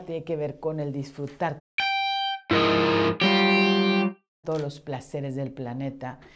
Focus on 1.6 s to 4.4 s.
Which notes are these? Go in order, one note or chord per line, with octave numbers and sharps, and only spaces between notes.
G5
G#2 F3 E4 A#4 D#5
F#3 G3 F4 G4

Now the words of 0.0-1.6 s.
tiene que ver con el disfrutar